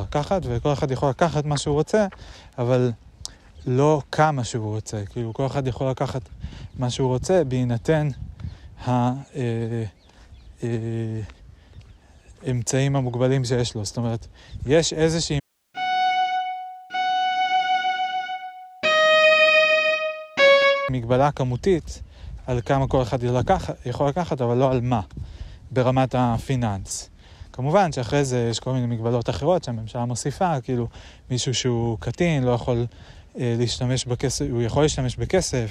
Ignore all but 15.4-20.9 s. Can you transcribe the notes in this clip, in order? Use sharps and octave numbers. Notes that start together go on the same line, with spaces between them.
F#5
F#5
D#5
C#5